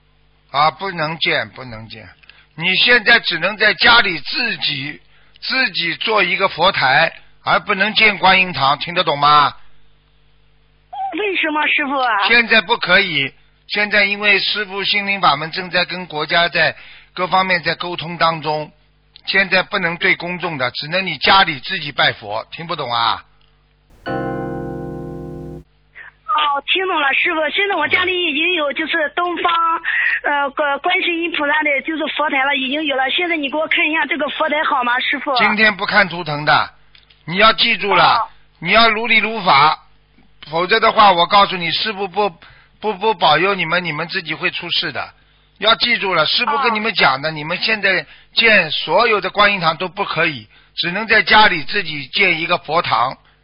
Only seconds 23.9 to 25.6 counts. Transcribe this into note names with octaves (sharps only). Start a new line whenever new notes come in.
C2 D#3 C4 F4 F#6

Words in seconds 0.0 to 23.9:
啊，不能建，不能建。你现在只能在家里自己自己做一个佛台，而不能建观音堂，听得懂吗？为什么师傅啊？现在不可以，现在因为师傅心灵法门正在跟国家在各方面在沟通当中，现在不能对公众的，只能你家里自己拜佛，听不懂啊？